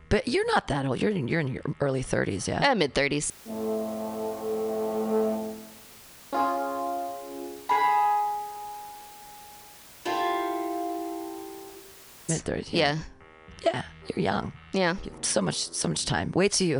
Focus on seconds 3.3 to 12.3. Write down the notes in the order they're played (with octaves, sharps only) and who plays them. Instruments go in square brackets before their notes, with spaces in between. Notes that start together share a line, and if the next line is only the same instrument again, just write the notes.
[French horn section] F2 A2 A3
[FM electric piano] C#4 F4 G#4
[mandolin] G#4 B5
[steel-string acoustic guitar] E4 F4 G4 A4 E5 F5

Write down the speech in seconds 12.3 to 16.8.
Mid-thirties, Yeah. yeah. yeah, you're young. Yeah. So much so much time. Wait till you.